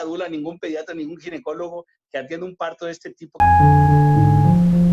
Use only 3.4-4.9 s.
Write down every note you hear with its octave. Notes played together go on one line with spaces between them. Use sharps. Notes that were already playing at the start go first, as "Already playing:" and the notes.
Already playing: F2 G#5
D3
D3
G#2
F3
F3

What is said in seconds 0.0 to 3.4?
dula, ningún pediatra, ningún ginecólogo que atienda un parto de este tipo